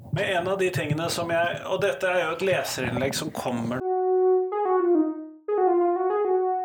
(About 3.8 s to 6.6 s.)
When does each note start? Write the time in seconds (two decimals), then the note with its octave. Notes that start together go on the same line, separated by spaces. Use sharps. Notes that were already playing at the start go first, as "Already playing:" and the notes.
Already playing: F#4
4.52 G#4
4.65 F#4
4.80 F4
4.95 D#4
5.48 G#4
5.58 F#4
5.67 F4
5.81 F4
5.96 F#4
6.10 G#4
6.25 F#4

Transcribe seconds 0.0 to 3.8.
Men en av de tingene som jeg Og dette er jo et leserinnlegg som kommer